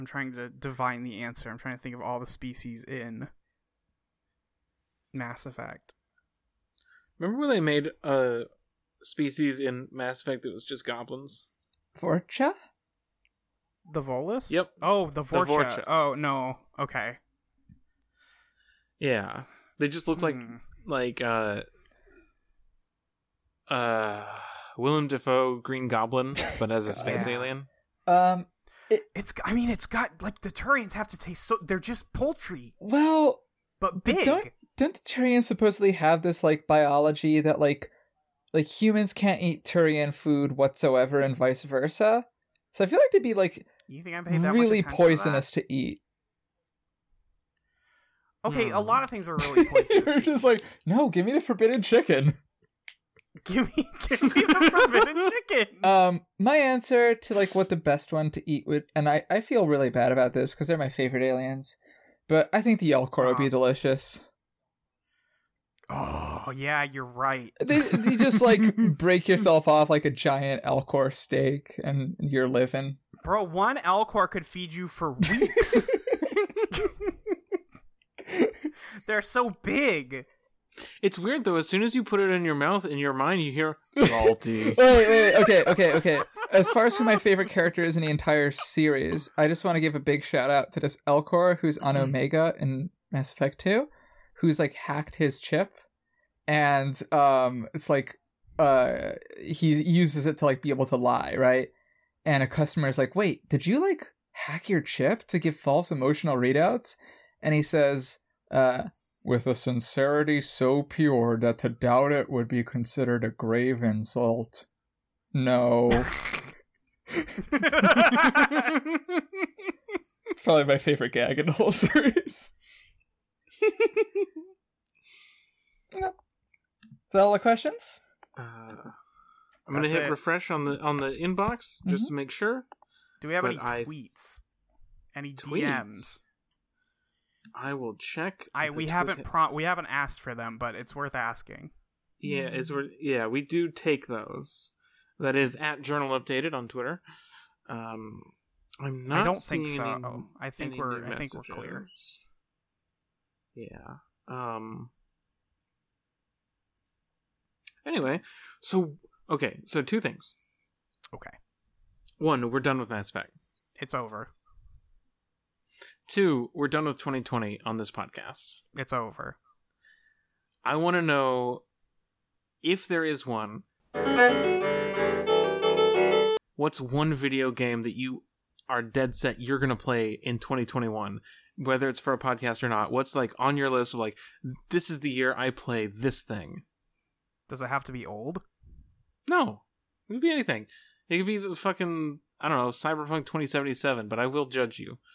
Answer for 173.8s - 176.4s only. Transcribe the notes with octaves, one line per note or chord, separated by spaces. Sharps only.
E2 D3 G3 B3
C#4
B3
E2 D3 G3 C#4
F#4
E2 D3 G3 G4
E2 D3 G3
F#2 E3 G3 A4
G4
F#2 E3 G3 A4
A4
F#2 E3 G3 F#4
A4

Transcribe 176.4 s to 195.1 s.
What's one video game that you are dead set you're going to play in 2021, whether it's for a podcast or not? What's like on your list of like this is the year I play this thing? Does it have to be old? No, it could be anything. It could be the fucking I don't know Cyberpunk 2077, but I will judge you.